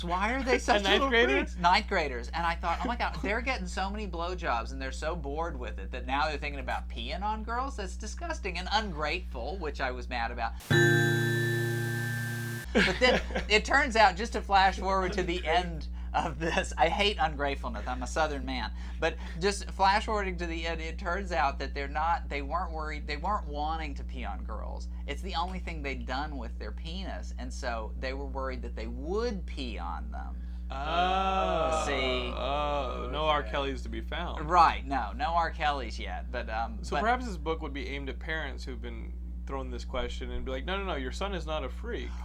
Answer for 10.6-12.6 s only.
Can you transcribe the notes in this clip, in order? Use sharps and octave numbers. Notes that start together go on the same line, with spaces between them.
A#2 D3 F4 G6 A6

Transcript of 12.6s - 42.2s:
But then it turns out, just to flash forward to the end of this, I hate ungratefulness. I'm a Southern man, but just flash forwarding to the end, it turns out that they're not. They weren't worried. They weren't wanting to pee on girls. It's the only thing they'd done with their penis, and so they were worried that they would pee on them. Oh. See? Oh, no R. Kelly's to be found. Right? No, no R. Kelly's yet, but um. So but- perhaps this book would be aimed at parents who've been thrown this question and be like, no, no, no, your son is not a freak.